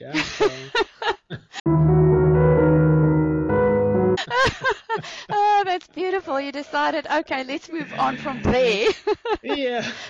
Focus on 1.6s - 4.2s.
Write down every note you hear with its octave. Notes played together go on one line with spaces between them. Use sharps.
D#2 E4
F#4
D#2 A#4
C#5
B4
D#3 A#4
D#3 A#4
G#2 B4
F#3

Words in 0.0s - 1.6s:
Yeah. So.